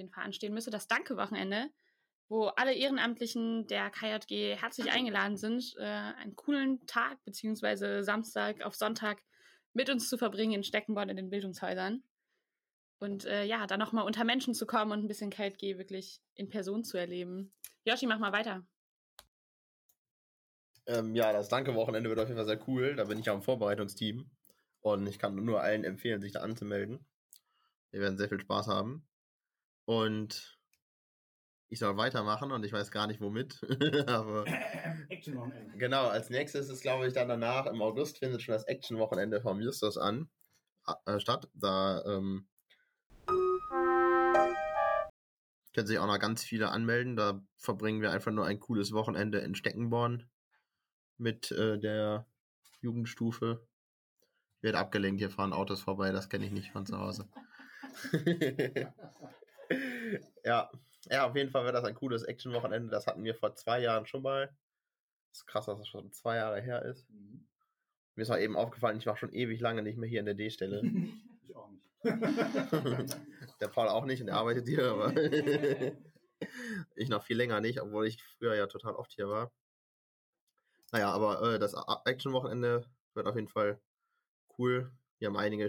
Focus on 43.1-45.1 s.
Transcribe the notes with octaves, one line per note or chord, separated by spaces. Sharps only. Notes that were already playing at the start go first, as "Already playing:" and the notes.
F#4 D#6
C4 F4
D#5 G5
D5 E5 G#5